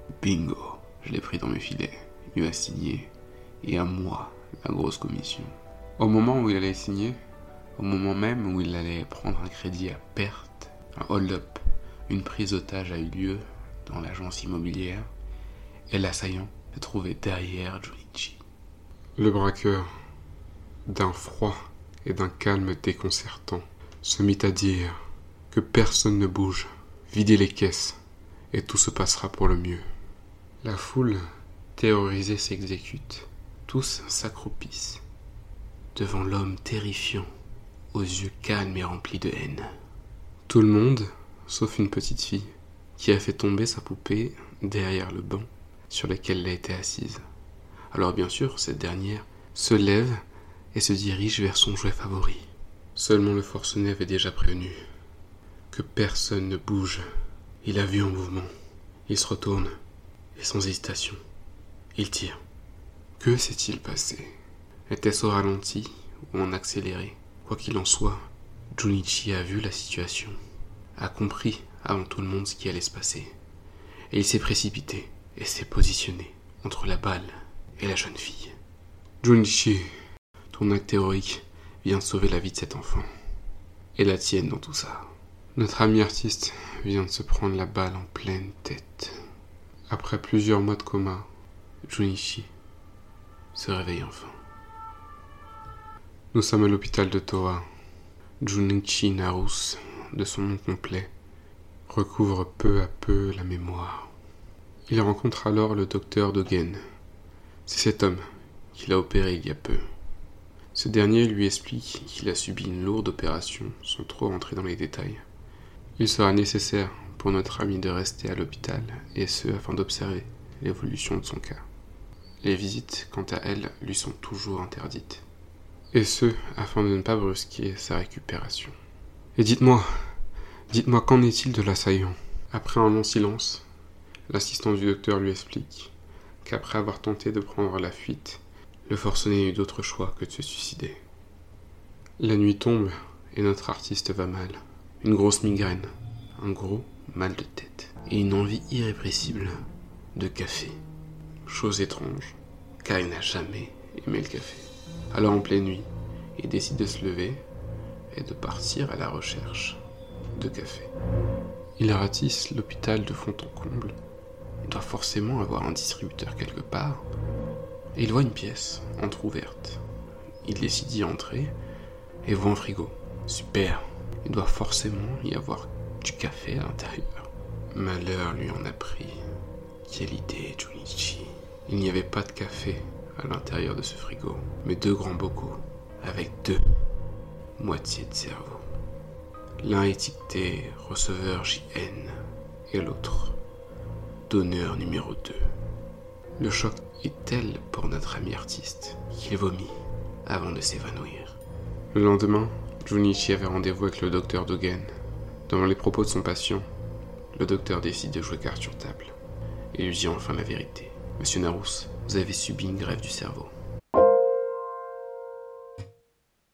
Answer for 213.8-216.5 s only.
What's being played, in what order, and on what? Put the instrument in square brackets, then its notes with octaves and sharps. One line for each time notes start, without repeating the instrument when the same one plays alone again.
[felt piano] A#4 C5 F5 C6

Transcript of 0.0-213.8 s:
Bingo Je l'ai pris dans mes filets. Il lui a signé. Et à moi, la grosse commission. Au moment où il allait signer, au moment même où il allait prendre un crédit à perte, un hold-up, une prise d'otage a eu lieu dans l'agence immobilière, et l'assaillant se trouvait derrière Junichi. Le braqueur, d'un froid et d'un calme déconcertant, se mit à dire que personne ne bouge, videz les caisses, et tout se passera pour le mieux. La foule, terrorisée, s'exécute. Tous s'accroupissent devant l'homme terrifiant, aux yeux calmes et remplis de haine. Tout le monde, sauf une petite fille, qui a fait tomber sa poupée derrière le banc sur lequel elle était assise. Alors bien sûr, cette dernière se lève et se dirige vers son jouet favori. Seulement le forcené avait déjà prévenu que personne ne bouge. Il a vu en mouvement. Il se retourne et sans hésitation, il tire. Que s'est-il passé? Était-ce au ralenti ou en accéléré? Quoi qu'il en soit, Junichi a vu la situation, a compris avant tout le monde ce qui allait se passer, et il s'est précipité et s'est positionné entre la balle et la jeune fille. Junichi, ton acte héroïque vient sauver la vie de cet enfant, et la tienne dans tout ça. Notre ami artiste vient de se prendre la balle en pleine tête. Après plusieurs mois de coma, Junichi se réveille enfin. Nous sommes à l'hôpital de Toa. Junichi Narus, de son nom complet, recouvre peu à peu la mémoire. Il rencontre alors le docteur Dogen. C'est cet homme qu'il a opéré il y a peu. Ce dernier lui explique qu'il a subi une lourde opération sans trop rentrer dans les détails. Il sera nécessaire pour notre ami de rester à l'hôpital, et ce afin d'observer l'évolution de son cas. Les visites, quant à elles, lui sont toujours interdites. Et ce, afin de ne pas brusquer sa récupération. Et dites-moi, dites-moi qu'en est-il de l'assaillant? Après un long silence, l'assistant du docteur lui explique qu'après avoir tenté de prendre la fuite, le forcené n'a eu d'autre choix que de se suicider. La nuit tombe et notre artiste va mal. Une grosse migraine, un gros mal de tête et une envie irrépressible de café. Chose étrange, car il n'a jamais aimé le café. Alors en pleine nuit, il décide de se lever et de partir à la recherche de café. Il ratisse l'hôpital de fond en comble. Il doit forcément avoir un distributeur quelque part. Et il voit une pièce entr'ouverte. Il décide d'y entrer et voit un frigo. Super. Il doit forcément y avoir du café à l'intérieur. Malheur lui en a pris. Quelle idée, Junichi. Il n'y avait pas de café à l'intérieur de ce frigo, mais deux grands bocaux, avec deux moitiés de cerveau. L'un étiqueté receveur JN et l'autre donneur numéro 2. Le choc est tel pour notre ami artiste qu'il vomit avant de s'évanouir. Le lendemain, Junichi avait rendez-vous avec le docteur Dogen dans les propos de son patient, le docteur décide de jouer carte sur table et enfin la vérité. Monsieur Narous, vous avez subi une grève du cerveau.